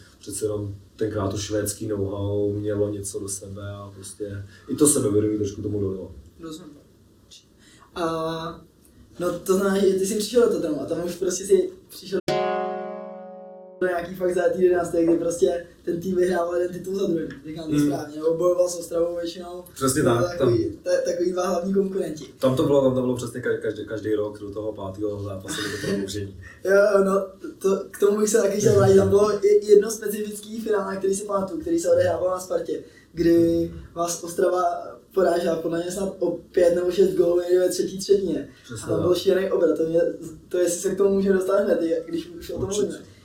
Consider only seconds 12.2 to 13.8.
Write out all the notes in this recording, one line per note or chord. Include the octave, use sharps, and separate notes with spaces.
F#3 G#3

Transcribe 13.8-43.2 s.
do nějaký fakt zátý 11, kdy prostě ten tým vyhrával jeden titul za druhým, říkám to mm. správně, nebo bojoval s Ostravou většinou. Přesně tak. Takový, tam, takový dva hlavní konkurenti. Tam to bylo, tam to bylo přesně každý, každý rok do toho pátého zápasu do toho prodloužení. jo, no, to, k tomu bych se taky chtěl vrátit, tam bylo jedno specifický finále, který si pamatuju, který se odehrával na Spartě, kdy vás Ostrava porážela podle mě snad o pět nebo šest gólů někde ve třetí třetině. A tam byl šílený obrat, to, mě, to jestli se k tomu může dostat hned, když už o tom mluvíme.